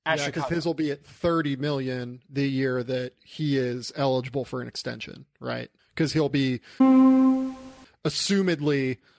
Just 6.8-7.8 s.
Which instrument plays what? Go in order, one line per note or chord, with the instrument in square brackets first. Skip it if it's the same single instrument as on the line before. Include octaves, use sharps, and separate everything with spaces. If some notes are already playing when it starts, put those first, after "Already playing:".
Already playing: [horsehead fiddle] C4